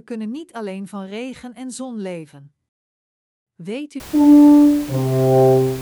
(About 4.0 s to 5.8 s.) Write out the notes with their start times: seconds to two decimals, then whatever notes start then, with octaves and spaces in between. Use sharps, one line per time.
4.14 D4
4.89 C3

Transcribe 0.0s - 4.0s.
kunnen niet alleen van regen en zon leven. Weet u